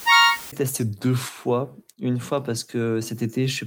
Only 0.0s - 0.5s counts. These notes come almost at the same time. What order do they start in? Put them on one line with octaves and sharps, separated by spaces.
A#5 C#6 F6